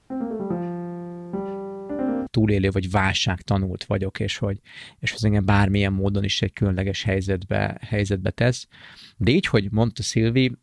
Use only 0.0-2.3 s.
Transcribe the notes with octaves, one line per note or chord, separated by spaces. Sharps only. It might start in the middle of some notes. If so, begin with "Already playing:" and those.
C4
A#3
A3
G3
F3
G3
D4
C4
A#3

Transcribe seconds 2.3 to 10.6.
túlélő, vagy válság tanult vagyok, és hogy és ez engem bármilyen módon is egy különleges helyzetbe, helyzetbe tesz. De így, hogy mondta Szilvi,